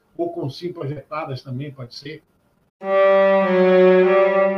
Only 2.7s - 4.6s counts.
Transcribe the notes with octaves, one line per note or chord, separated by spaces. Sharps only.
G3
F#3
G3